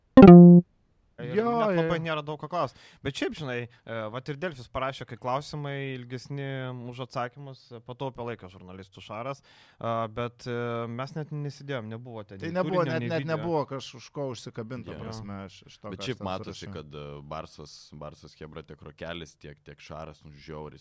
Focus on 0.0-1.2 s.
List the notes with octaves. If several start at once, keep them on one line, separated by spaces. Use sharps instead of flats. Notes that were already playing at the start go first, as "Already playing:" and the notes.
C4
G3
F3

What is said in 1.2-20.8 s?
Jo, labai nėra daug ką klausti. Bet šiaip, žinai, e, va ir Delfis parašė, kai klausimai ilgesni už atsakymus, pataupė laiką žurnalistų šaras, bet e, mes net nesidėjom, nebuvo ten. Tai nebuvo, turinio, net, net nebuvo kažkaž ko užsikabinti, Jo. Iš, iš to. Bet šiaip matosi, kad e, Barsas, Barsas Hebra tiek Rokelis, tiek, tiek Šaras, nu, žiauriai